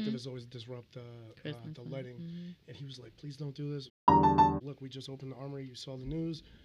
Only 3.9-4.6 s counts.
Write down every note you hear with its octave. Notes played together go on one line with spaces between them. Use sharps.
E2 D3 G3 A#5
A5
A5